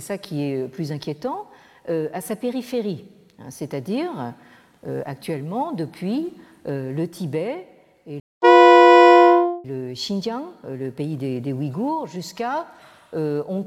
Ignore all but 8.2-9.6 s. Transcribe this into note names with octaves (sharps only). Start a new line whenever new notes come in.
F4 B4